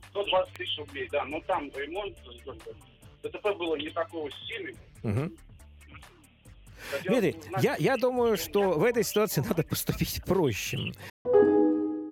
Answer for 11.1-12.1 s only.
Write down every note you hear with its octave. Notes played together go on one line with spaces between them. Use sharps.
B4
G#4
D#4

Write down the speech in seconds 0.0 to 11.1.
120 тысяч рублей, да. Но там ремонт, ДТП было не такого сильного. Угу. Дмитрий, я, я думаю, что в этой ситуации надо поступить проще.